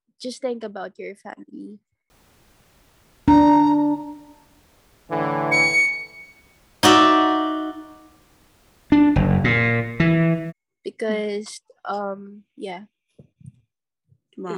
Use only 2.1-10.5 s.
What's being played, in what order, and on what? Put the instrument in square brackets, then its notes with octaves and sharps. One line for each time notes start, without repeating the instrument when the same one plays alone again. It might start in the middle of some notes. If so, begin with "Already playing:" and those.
[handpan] D4 [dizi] A#5
[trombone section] A2 D3 E3
[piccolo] C#7
[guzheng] D#4 F#4 D5 E5
[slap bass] D4
F#1
A#2
E3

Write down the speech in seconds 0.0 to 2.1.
just think about your family